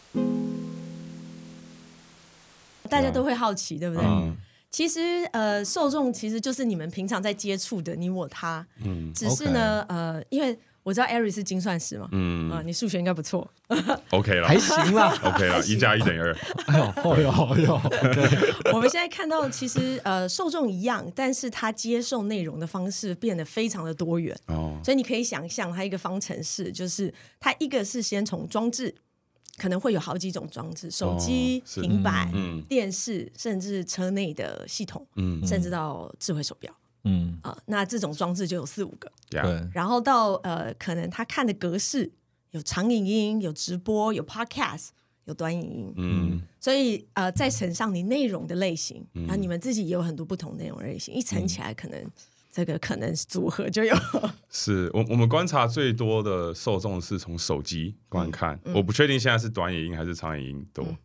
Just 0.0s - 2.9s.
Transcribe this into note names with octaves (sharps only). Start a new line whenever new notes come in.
E3 G#3 B3 G#4 C5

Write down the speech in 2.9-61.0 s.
大家都会好奇，对不对？嗯其实 呃，受众其实就是你们平常在接触的你我他，嗯，只是呢，呃，因为我知道 Ari 是精算师嘛，嗯啊、你数学应该不错，，OK 了还行啦。OK 了，一加一等于二。哎呦，哎呦，哎呦，对， 我们现在看到其实呃受众一样，但是他接受内容的方式变得非常的多元，哦，所以你可以想象它一个方程式，就是它一个是先从装置。可能会有好几种装置，手机、是。平板、嗯电视，甚至车内的系统，嗯甚至到智慧手表。嗯，啊、那这种装置就有四五个，对，然后到呃，可能他看的格式 有长影音、有直播、有 podcast、有短影音，嗯，所以呃，再乘上你内容的类型，然后你们自己也有很多不同内容类型，一乘起来可能。这个可能组合就有。是我我们观察最多的受众是从手机观看，我不确定现在是短影音还是长影音多。